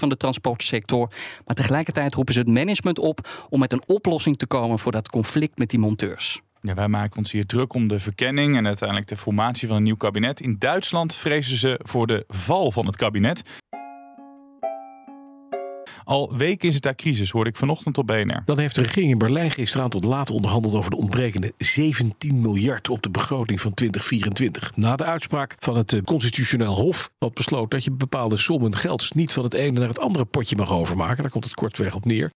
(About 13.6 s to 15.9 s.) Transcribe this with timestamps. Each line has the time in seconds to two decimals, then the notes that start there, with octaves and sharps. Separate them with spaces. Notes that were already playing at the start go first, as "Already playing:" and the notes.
13.73 C#4 F5 G#5
14.18 C#4
14.62 C#4 E5 G5
15.07 C#4
15.52 G4 C#5 F5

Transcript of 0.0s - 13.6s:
van de transportsector. Maar tegelijkertijd roepen ze het management op om met een oplossing te komen voor dat conflict met die monteurs. Ja, wij maken ons hier druk om de verkenning en uiteindelijk de formatie van een nieuw kabinet. In Duitsland vrezen ze voor de val van het kabinet.